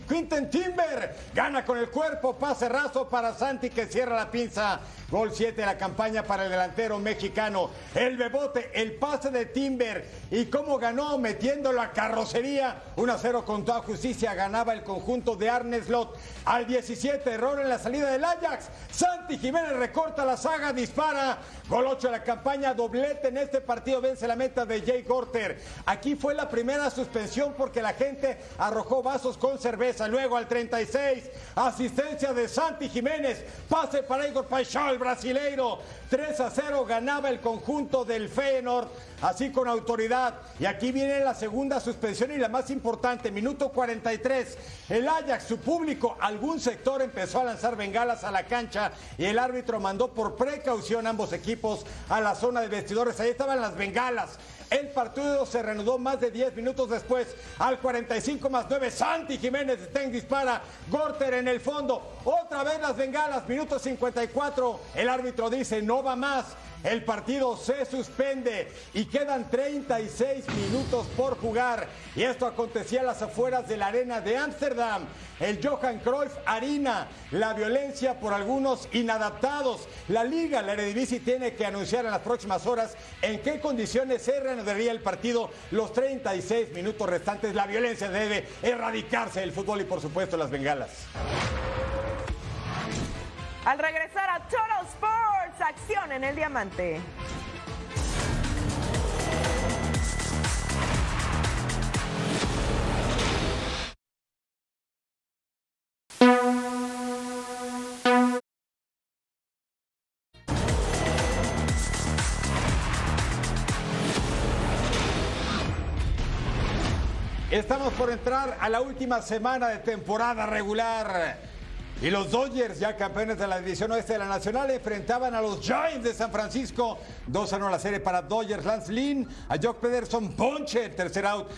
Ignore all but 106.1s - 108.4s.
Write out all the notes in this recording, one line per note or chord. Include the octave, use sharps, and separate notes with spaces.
B3
B3